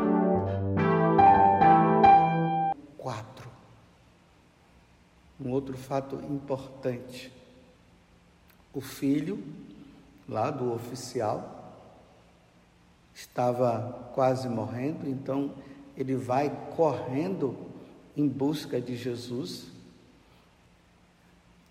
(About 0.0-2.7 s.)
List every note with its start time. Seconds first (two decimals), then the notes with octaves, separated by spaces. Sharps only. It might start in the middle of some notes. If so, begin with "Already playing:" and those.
Already playing: F#3 A3 D4 G4
0.35 G2
0.76 E3 A3 E4 G4
1.18 G2 G5
1.26 A5
1.34 G5
1.61 E3 A3 E4 G4 G5
2.03 E3 G5